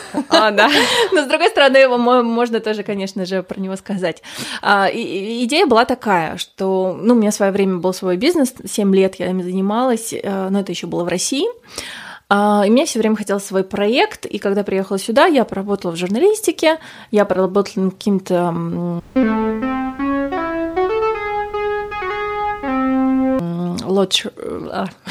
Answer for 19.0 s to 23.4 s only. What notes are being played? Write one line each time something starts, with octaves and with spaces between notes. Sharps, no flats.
C4
A3
C4
C#4
F#4
E4
F#4
A4
A4
G#4
G#4
G#4
F#4
G#4
C#4
C4